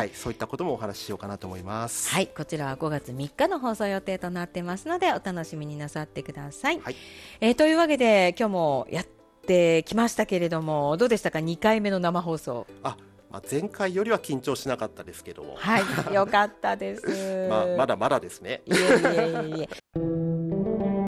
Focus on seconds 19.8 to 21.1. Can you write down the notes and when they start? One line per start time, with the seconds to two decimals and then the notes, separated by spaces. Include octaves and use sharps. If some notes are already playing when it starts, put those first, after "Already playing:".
19.96 E3
20.52 G3
20.66 A3
20.80 G3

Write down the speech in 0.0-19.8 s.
はい、そういったこともお話ししようかなと思います。はい、こちらは5月3日の放送予定となってますので、お楽しみになさってください。はい えーというわけで、今日もやってきましたけれども、どうでしたか、2回目の生放送。あ、まあ、前回よりは緊張しなかったですけども、はい、よかったです。まあ、まだまだですね。いえいえいえ。